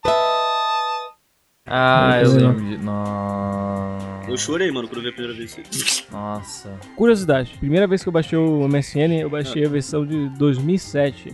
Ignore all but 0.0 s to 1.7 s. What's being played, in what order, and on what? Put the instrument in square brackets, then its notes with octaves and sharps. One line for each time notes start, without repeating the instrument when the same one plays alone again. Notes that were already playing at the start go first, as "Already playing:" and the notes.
[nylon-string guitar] B4 D#5 E5 [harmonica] A5 D#6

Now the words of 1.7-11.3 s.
Ah, eu Não. lembro de. Nossa. Eu chorei, mano, quando eu vi a primeira vez. Nossa. Curiosidade, primeira vez que eu baixei o MSN, eu baixei a versão de 2007.